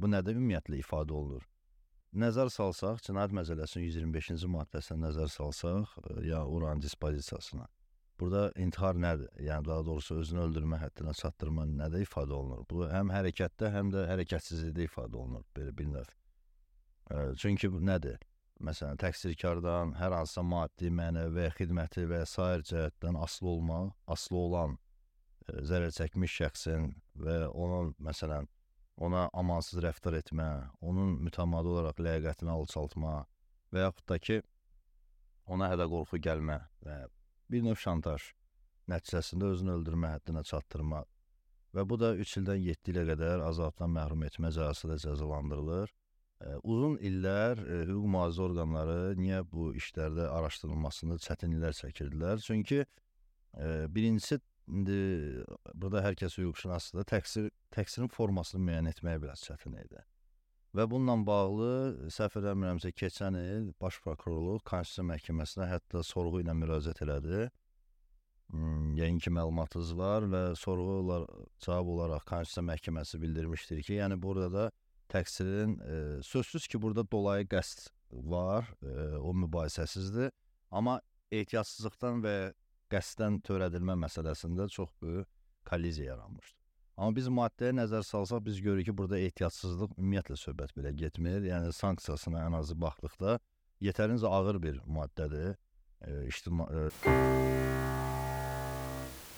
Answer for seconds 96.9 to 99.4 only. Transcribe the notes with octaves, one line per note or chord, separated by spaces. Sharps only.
C2 G4 C7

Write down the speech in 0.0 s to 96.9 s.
Bu nədə ümumiyyətlə ifadə olunur? Nəzər salsaq, Cinayət Məcəlləsinin 125-ci maddəsinə nəzər salsaq, ə, ya oranın dispozisiyasına. Burada intihar nədir? Yəni daha doğrusu özünü öldürmə həddinə çatdırma nədə ifadə olunur? Bu həm hərəkətdə, həm də hərəkətsizlikdə ifadə olunur belə bir növ. Ə, Çünki bu nədir? Məsələn, təqsirkardan hər hansısa maddi, mənəvi xidməti və sair cəhətdən asılı olmaq, asılı olan zərər çəkmiş şəxsin və onun məsələn ona amansız rəftar etmə, onun mütəmadi olaraq ləyaqətini alçaltma və yaxud da ki ona hədə-qorxu gəlmə və bir növ şantaj nəticəsində özünü öldürmə həddinə çatdırma və bu da 3 ildən 7 ilə qədər azadlıqdan məhrum etmə cəzası da cəzalandırılır uzun illər hüquq mühafizə orqanları niyə bu işlərdə araşdırılmasında çətinliklər çəkirdilər? Çünki birincisi indi burada hər kəs hüquqşünasdır. Təqsir təqsirin formasını müəyyən etmək biraz çətin idi. Və bununla bağlı səhv eləmirəmsə keçən il baş prokurorluq Konstitusiya məhkəməsinə hətta sorğu ilə müraciət elədi. Hmm, yəqin ki məlumatınız var və sorğu olar cavab olaraq Konstitusiya məhkəməsi bildirmişdir ki, yəni burada da təqsirin e, sözsüz ki, burada dolayı qəsd var, e, o mübahisəsizdir. Amma ehtiyatsızlıqdan və qəsddən törədilmə məsələsində çox böyük kolliziya yaranmışdır. Amma biz maddəyə nəzər salsaq biz görürük ki, burada ehtiyatsızlıq ümumiyyətlə söhbət belə getmir. Yəni sanksiyasına ən azı baxdıqda yetərincə ağır bir maddədir ictima